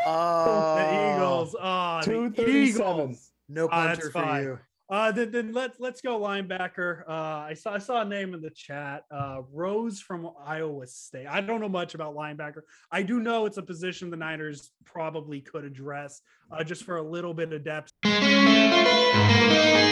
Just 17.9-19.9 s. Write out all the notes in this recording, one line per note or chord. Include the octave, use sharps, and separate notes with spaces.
G#3
C#4
A3
F4
B4
G#2
A#3
D#4
G#4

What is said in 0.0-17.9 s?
Oh, the Eagles. Oh, the 237. Eagles. No Ah, that's punter for fine. you. Uh, then, then let's let's go linebacker. Uh, I saw I saw a name in the chat. Uh, Rose from Iowa State. I don't know much about linebacker. I do know it's a position the Niners probably could address uh, just for a little bit of depth.